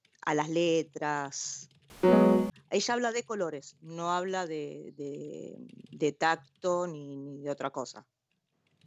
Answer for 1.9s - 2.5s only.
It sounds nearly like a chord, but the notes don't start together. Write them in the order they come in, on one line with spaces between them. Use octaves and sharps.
F#3 B3 G#3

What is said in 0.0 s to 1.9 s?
las letras.